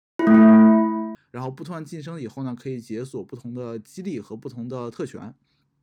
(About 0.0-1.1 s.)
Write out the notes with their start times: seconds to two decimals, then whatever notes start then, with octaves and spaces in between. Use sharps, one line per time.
0.19 E4
0.27 A3
0.34 E4